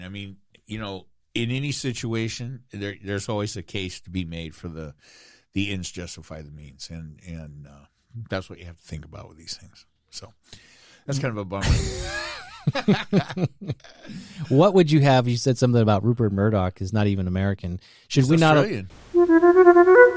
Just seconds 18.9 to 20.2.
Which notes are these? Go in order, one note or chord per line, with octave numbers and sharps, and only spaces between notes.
F4
E4
F4
F#4
F4
F4
F#4
B4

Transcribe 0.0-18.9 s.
I mean, you know, in any situation, there, there's always a case to be made for the the ends justify the means, and and uh, that's what you have to think about with these things. So that's kind of a bummer. What would you have? You said something about Rupert Murdoch is not even American. Should we not?